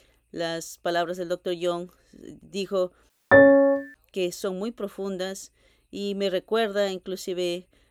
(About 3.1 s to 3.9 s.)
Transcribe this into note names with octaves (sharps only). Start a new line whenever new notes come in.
C#4 A6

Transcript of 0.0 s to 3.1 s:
las palabras del doctor Young dijo